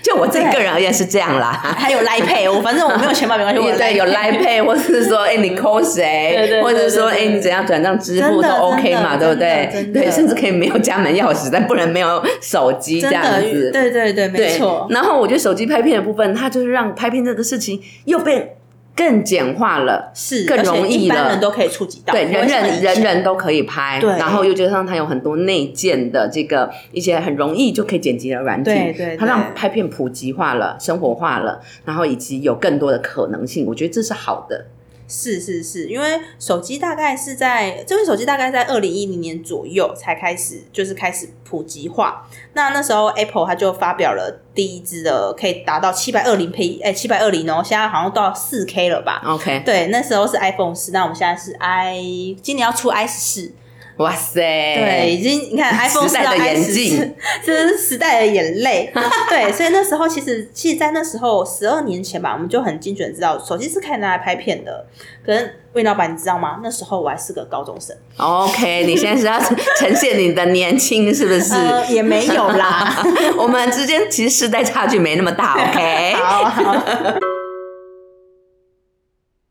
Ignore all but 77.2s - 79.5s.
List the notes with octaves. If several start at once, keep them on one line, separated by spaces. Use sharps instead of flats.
F#4 A#4 C#5 C#6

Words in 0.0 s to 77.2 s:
就我自己个人而言是这样啦。还有 Line Pay，我反正我没有钱包没关系。对，有 Line Pay，或者是说，哎，你 call 谁？或者说，哎，你怎样转账支付都 OK 嘛，对不对？对，甚至可以没有家门钥匙，但不能没有手机这样子。对对对，没错。然后我觉得手机拍片的部分，它就是让拍片这个事。事情又被更简化了，是更容易了，人都可以触及到，对，人人人人都可以拍，对，然后又加上它有很多内建的这个一些很容易就可以剪辑的软件，对对，它让拍片普及化了，生活化了，然后以及有更多的可能性，我觉得这是好的。是是是，因为手机大概是在这款手机大概在二零一零年左右才开始，就是开始普及化。那那时候 Apple 它就发表了第一支的可以达到七百二零 P，哎，七百二零哦，现在好像到四 K 了吧？OK，对，那时候是 iPhone 四，那我们现在是 i，今年要出 i 四。哇塞！对，已经你看 iPhone 时代的眼镜， 这是时代的眼泪。对，所以那时候其实，其实，在那时候十二年前吧，我们就很精准知道，手机是可以拿来拍片的。可能魏老板，你知道吗？那时候我还是个高中生。OK，你现在是要 呈现你的年轻，是不是？也没有啦，我们之间其实时代差距没那么大。OK， 好，好，